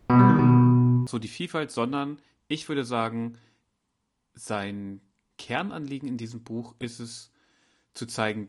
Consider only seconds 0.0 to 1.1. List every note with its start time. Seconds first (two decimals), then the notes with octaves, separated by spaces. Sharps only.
0.10 B2
0.19 G3
0.29 D#3
0.39 B2